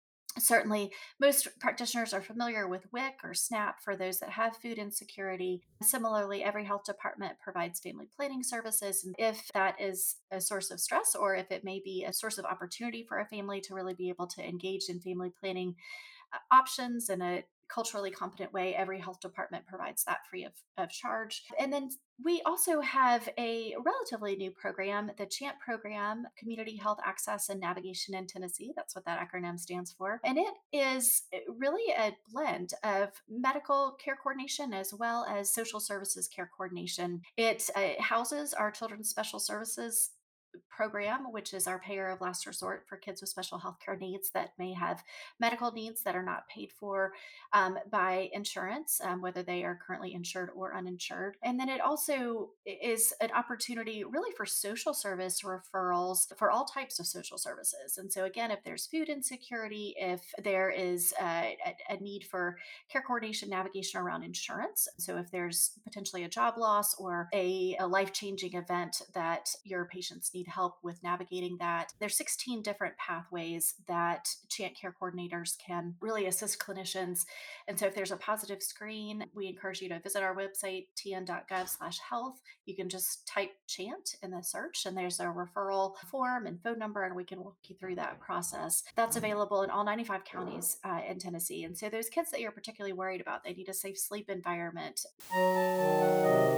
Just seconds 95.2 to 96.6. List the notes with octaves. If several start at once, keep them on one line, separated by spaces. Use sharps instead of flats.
F#3 A#5
A5
D#3 A5
F#5
C3 D#5